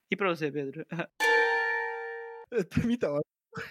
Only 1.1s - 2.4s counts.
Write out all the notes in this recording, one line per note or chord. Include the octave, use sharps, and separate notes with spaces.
A#4 G5 A5